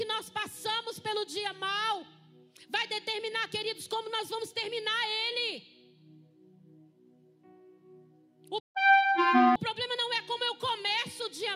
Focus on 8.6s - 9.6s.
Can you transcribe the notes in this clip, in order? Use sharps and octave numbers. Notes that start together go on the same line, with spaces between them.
G5
F4
B3